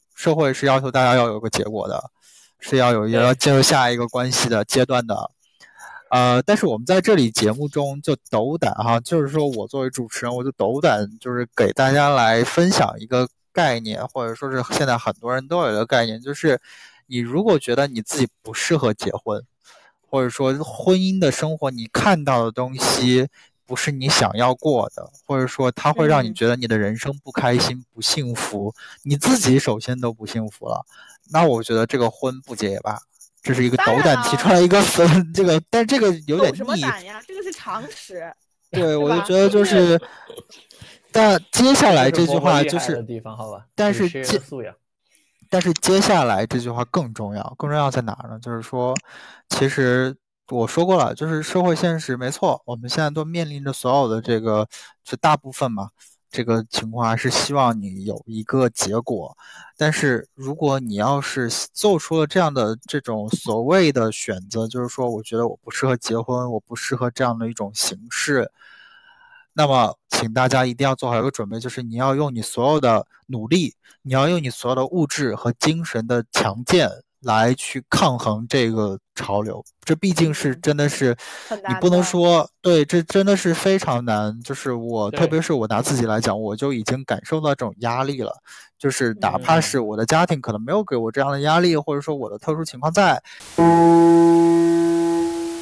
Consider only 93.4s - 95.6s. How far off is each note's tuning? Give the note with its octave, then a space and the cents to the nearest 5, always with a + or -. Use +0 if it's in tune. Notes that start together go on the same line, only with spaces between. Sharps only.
E3 +35